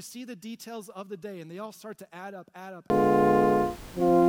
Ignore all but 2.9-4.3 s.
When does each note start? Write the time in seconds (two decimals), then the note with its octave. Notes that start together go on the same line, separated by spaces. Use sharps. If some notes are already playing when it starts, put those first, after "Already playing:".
Already playing: D3 G#3 B3 F4
3.95 F3 C4 F4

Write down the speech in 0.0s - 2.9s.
see the details of the day and they all start to add up, add up,